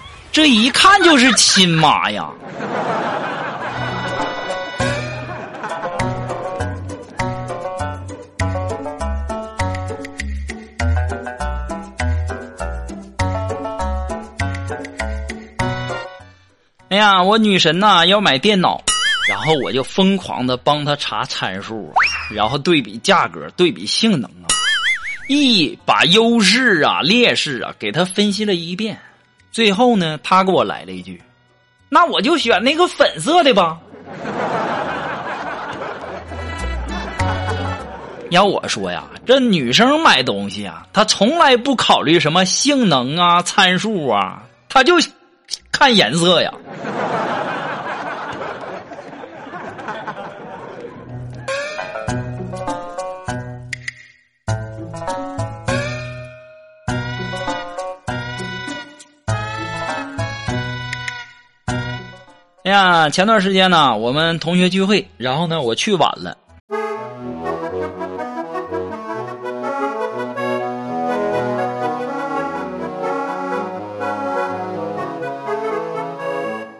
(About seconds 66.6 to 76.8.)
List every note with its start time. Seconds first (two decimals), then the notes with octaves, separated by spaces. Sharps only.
66.71 A3 G#4
66.96 B2
67.20 E2
67.44 E3 F#4
67.62 E4
67.68 F#2
67.81 D#4
67.93 F#2
67.99 E4
68.17 B3 D#4
68.36 E4
68.41 E3
68.53 F#4
68.66 F#2
68.71 E4
68.90 A3 D#4
69.07 E4
69.14 B2
69.26 F#4
69.38 B2
69.44 B4
69.62 C#4 A4
69.81 G#4
69.86 A3
70.00 B4
70.12 B2
70.17 B4
70.36 B2 C#5
70.60 B3
70.84 E2
71.08 G#3 B4
71.32 B2 B4
71.57 B3 C#5
71.81 D#3 B4
71.99 B4
72.06 C#4
72.17 B4
72.30 E2
72.35 C#5
72.54 F#3 B4
72.78 D#3 E4
73.02 C#4 A4
73.26 F#3 B4
73.51 G#2 B4
73.75 G#2
74.00 C#4 B4
74.24 F#3
74.36 B4
74.49 G#2
74.73 E3
74.96 C#3 F#4
75.21 C#3 B4
75.45 A3 G#4
75.63 A4
75.69 E3 G#4
75.94 C#3 A4
76.18 E3 C#5
76.43 A2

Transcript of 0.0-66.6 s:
这一看就是亲妈呀！我女神呐要买电脑，然后我就疯狂的帮她查参数，然后对比价格，对比性能啊，一把优势啊、劣势啊给她分析了一遍。最后呢，她给我来了一句：“那我就选那个粉色的吧。”要我说呀，这女生买东西啊，她从来不考虑什么性能啊、参数啊，她就看颜色呀。哎呀，前段时间呢，我们同学聚会，然后呢，我去晚了，